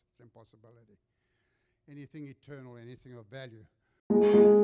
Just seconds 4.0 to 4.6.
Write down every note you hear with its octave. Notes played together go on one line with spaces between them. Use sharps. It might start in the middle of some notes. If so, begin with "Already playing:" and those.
G#3
G#3